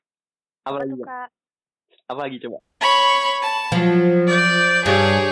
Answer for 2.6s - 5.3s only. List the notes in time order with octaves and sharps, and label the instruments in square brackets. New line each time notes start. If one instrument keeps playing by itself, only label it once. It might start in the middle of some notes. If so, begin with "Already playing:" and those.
[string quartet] C#5 B5 C#6
A5
[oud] F3 [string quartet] F#3
[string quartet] D5 G6
[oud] G2 [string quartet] G4 G#4 C#5